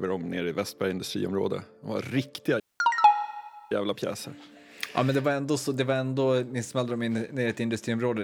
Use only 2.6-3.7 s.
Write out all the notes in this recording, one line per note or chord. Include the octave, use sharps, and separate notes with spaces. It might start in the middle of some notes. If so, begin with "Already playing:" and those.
F6
A#5
A#6
E6
G#5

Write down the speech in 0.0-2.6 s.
vi dem ner i Västberga industriområde. Det var riktiga